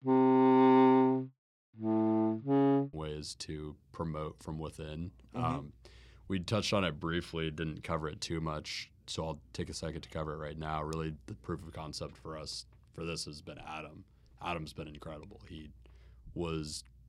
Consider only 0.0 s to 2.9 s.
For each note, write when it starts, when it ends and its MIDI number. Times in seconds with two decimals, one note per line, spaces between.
0.04 1.23 48
1.76 2.36 45
2.42 2.81 49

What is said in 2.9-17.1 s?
ways to promote from within. Um, we touched on it briefly, didn't cover it too much, so I'll take a second to cover it right now. Really, the proof of concept for us for this has been Adam. Adam's been incredible. He was